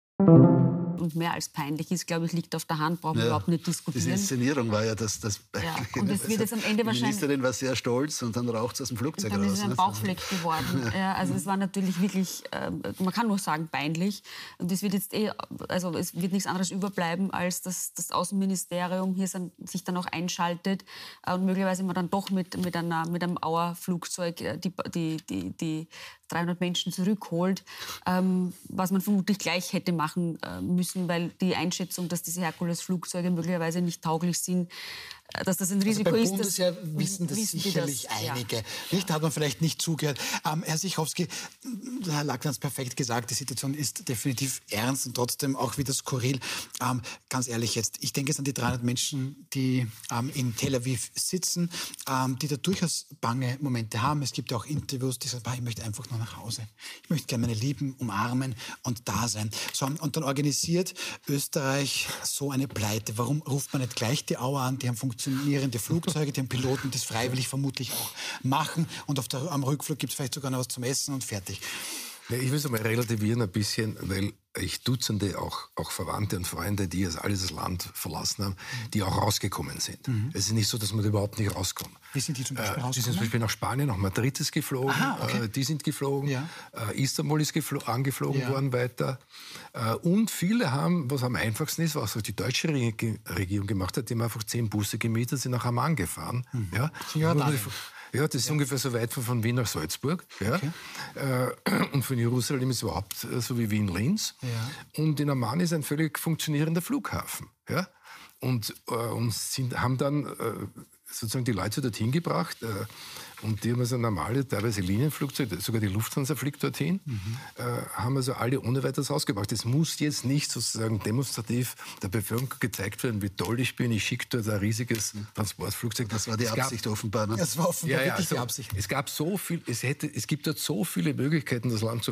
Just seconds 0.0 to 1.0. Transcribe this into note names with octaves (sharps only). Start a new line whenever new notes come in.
G3
E3
C3
F3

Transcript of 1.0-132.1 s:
und mehr als peinlich ist, glaube ich, liegt auf der Hand, brauchen wir überhaupt nicht diskutieren. Diese Inszenierung war ja das, das ja, Und es wird jetzt am Ende wahrscheinlich... Die Ministerin war sehr stolz und dann raucht es aus dem Flugzeug und dann raus. ist es ein Bauchfleck geworden. ja, also es war natürlich wirklich, äh, man kann nur sagen, peinlich. Und es wird jetzt eh, also es wird nichts anderes überbleiben, als dass das Außenministerium hier sich dann auch einschaltet und möglicherweise man dann doch mit, mit, einer, mit einem Auer-Flugzeug äh, die, die, die, die 300 Menschen zurückholt, ähm, was man vermutlich gleich hätte machen äh, müssen, weil die Einschätzung, dass diese Herkules-Flugzeuge möglicherweise nicht tauglich sind, dass das ein Risiko also beim ist. Bundesheer das, wissen das wissen sicherlich das, einige. Ja. Nicht, da hat man vielleicht nicht zugehört. Ähm, Herr Sichowski, Herr Lackner hat es perfekt gesagt, die Situation ist definitiv ernst und trotzdem auch wieder skurril. Ähm, ganz ehrlich jetzt, ich denke es an die 300 Menschen, die ähm, in Tel Aviv sitzen, ähm, die da durchaus bange Momente haben. Es gibt ja auch Interviews, die sagen, ich möchte einfach nur nach Hause. Ich möchte gerne meine Lieben umarmen und da sein. So, und dann organisiert Österreich so eine Pleite. Warum ruft man nicht gleich die Auer an? Die haben funktionierende Flugzeuge, die haben Piloten, das freiwillig vermutlich auch machen. Und auf der, am Rückflug gibt es vielleicht sogar noch was zum Essen und fertig. Ich will es mal relativieren ein bisschen, weil ich Dutzende auch, auch Verwandte und Freunde, die jetzt alles das Land verlassen haben, die auch rausgekommen sind. Mhm. Es ist nicht so, dass man da überhaupt nicht rauskommt. Wie sind die zum Beispiel äh, rausgekommen? Die sind zum Beispiel nach Spanien, nach Madrid ist geflogen, Aha, okay. äh, die sind geflogen, Ja. äh, Istanbul ist angeflogen Ja. worden weiter. Äh, und viele haben, was am einfachsten ist, was auch die deutsche Reg- Regierung gemacht hat, die haben einfach zehn Busse gemietet, sind nach Amman gefahren. Ja. Ja, das ist ungefähr so weit von, Wien nach Salzburg. Ja. Äh, und von Jerusalem ist es überhaupt äh, so wie Wien-Linz. Ja. Und in Amman ist ein völlig funktionierender Flughafen. Ja. Und, äh, und sind, haben dann äh, sozusagen die Leute dorthin gebracht. Äh, und die haben also normale, teilweise Linienflugzeuge, sogar die Lufthansa fliegt dorthin, äh, haben also alle ohne weiteres rausgebracht. Es muss jetzt nicht sozusagen demonstrativ der Bevölkerung gezeigt werden, wie toll ich bin, ich schicke dort ein riesiges Transportflugzeug. Das war die Es gab- Absicht offenbar. Ne? Das war offenbar ja, ja, wirklich die also, Absicht. Es gab so viel, es hätte, es gibt dort so viele Möglichkeiten, das Land zu